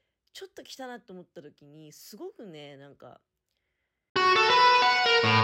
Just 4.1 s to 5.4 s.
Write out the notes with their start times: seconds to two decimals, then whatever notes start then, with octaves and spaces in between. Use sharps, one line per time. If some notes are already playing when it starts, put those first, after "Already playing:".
4.16 F#4
4.36 A4
4.50 B4
4.82 F#5
5.06 A#4
5.24 A2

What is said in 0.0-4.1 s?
ちょっと来たなと思った時に、すごくね、なんか、